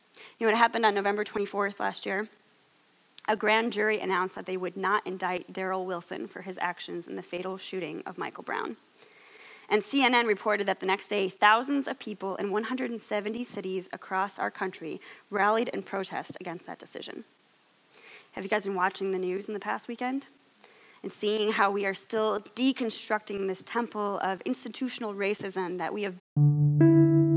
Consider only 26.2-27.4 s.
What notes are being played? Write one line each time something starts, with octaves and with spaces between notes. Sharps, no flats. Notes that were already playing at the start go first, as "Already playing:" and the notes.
D3
E4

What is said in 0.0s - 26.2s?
You know, what happened on November 24th last year? A grand jury announced that they would not indict Darren Wilson for his actions in the fatal shooting of Michael Brown. And CNN reported that the next day, thousands of people in 170 cities across our country rallied in protest against that decision. Have you guys been watching the news in the past weekend? and seeing how we are still deconstructing this temple of institutional racism that we have